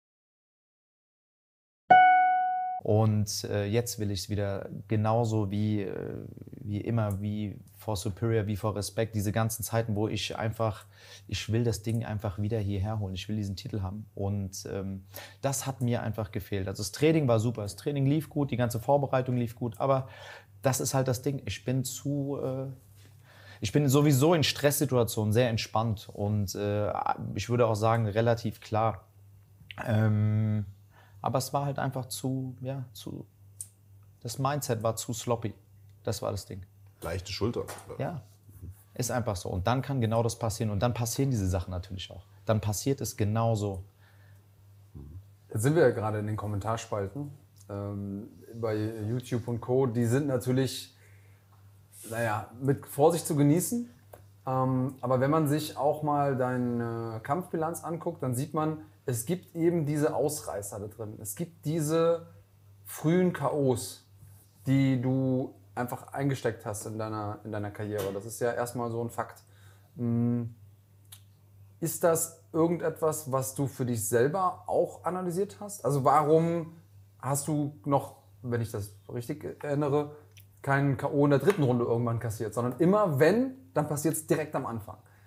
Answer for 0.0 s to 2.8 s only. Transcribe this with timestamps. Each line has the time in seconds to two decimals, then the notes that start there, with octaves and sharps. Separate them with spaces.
1.90 F#5